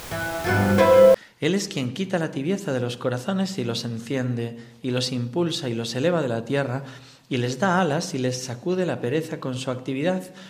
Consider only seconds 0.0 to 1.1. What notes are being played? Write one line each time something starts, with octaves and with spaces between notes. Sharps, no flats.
E3
G2 B2 F3
E4 B4 C5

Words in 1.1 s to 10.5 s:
Él es quien quita la tibieza de los corazones y los enciende, y los impulsa y los eleva de la tierra, y les da alas y les sacude la pereza con su actividad,